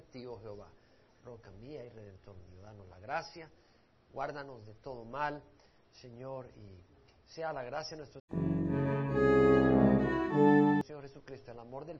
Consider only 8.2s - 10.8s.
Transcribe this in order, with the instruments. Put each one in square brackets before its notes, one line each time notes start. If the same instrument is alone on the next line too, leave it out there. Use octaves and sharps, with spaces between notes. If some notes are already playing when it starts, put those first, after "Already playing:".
[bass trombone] F#1 [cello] E3 F#3
[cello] C#3 A3
[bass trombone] C2 [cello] C#4 G#4
[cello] C#3 G#3
E4 F#4
[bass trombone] D3 [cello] G3 A4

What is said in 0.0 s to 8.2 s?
ti, oh Jehová. Roca mía y redentor mío, danos la gracia, guárdanos de todo mal, Señor, y sea la gracia de nuestro